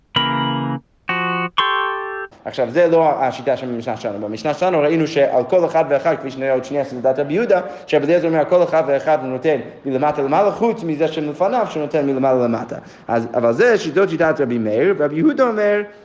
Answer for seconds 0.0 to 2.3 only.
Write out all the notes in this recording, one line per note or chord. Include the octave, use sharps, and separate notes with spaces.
C#3 E3 A#3 A#4 B5
F3 F#4
G4 A4 C6 C#6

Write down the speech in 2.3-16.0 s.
עכשיו, זה לא השיטה של המשנה שלנו. במשנה שלנו ראינו שעל כל אחד ואחד, כפי שנראה עוד שנייה סביבת רבי יהודה, אליעזר אומר, כל אחד ואחד הוא נותן מלמטה למעלה, חוץ מזה שלפניו, שנותן מלמעלה למטה. אז, אבל זה שיטות שיטת רבי מאיר, ורבי יהודה אומר,